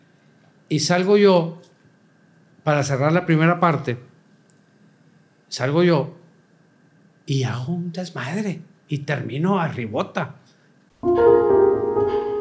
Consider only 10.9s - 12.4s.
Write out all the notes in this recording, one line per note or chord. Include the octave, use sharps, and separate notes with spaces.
F4
A#4
G#4
G4
G4
G#4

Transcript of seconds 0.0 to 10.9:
Y salgo yo, para cerrar la primera parte, salgo yo y hago un desmadre y termino a ribota